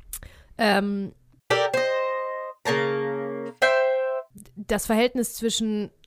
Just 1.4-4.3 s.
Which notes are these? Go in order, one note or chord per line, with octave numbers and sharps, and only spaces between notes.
G4 A4 A#4 D5
C5 D#5
C#3 A#3 A5 A#5
C5 E5 G5